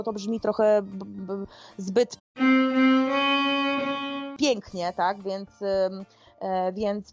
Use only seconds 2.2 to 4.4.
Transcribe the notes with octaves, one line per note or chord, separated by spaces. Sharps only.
C4
C4
C#4
C#4